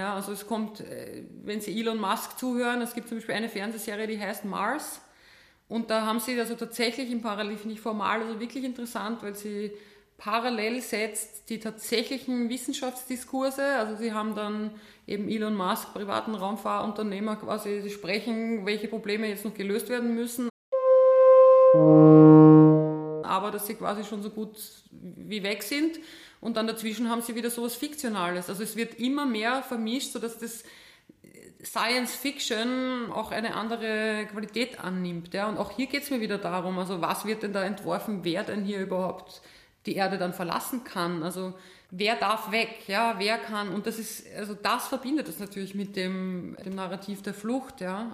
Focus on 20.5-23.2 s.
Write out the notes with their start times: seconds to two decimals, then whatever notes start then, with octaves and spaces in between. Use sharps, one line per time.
20.74 C5
21.75 D#3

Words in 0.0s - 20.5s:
Ja? Also es kommt, äh, wenn Sie Elon Musk zuhören, es gibt zum Beispiel eine Fernsehserie, die heißt Mars. Und da haben sie also tatsächlich im Parallel, finde ich formal, also wirklich interessant, weil sie parallel setzt die tatsächlichen Wissenschaftsdiskurse. Also sie haben dann eben Elon Musk, privaten Raumfahrunternehmer, quasi, sie sprechen, welche Probleme jetzt noch gelöst werden müssen,